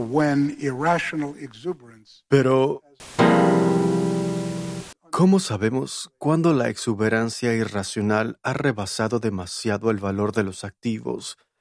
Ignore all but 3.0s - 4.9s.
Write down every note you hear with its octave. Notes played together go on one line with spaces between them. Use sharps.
C3 E3 F3 G3 G#3 A#3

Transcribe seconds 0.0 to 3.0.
Pero,